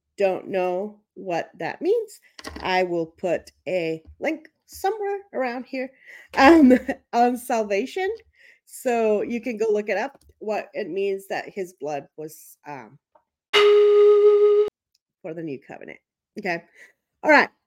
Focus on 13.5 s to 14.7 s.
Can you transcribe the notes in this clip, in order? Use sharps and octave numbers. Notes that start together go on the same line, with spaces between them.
G#4